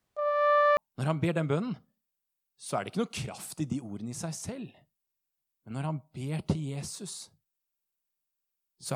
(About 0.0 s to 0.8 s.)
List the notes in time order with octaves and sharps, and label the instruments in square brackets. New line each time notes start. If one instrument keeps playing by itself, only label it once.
[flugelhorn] D5